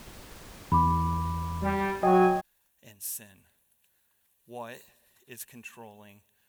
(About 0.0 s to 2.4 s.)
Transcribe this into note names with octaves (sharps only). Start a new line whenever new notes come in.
E2 B5 D6
G3
F#3 D#5 G5 G#5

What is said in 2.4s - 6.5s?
and sin? What is controlling